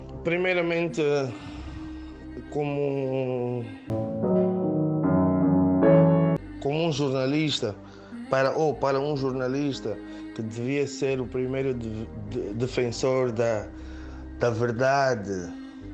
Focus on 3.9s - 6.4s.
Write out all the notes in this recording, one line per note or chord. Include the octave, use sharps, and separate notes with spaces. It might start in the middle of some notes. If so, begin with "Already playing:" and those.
Already playing: A2 C#4
F#3 B4 D#5
D#3
F#2
F#2
E3 A4 C#5